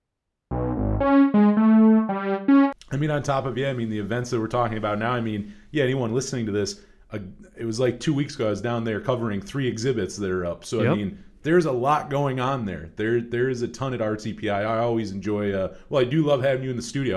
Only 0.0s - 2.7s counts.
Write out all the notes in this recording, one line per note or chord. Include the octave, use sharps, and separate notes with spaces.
B1
G#1
C#4
G#3
A3
G3
C#4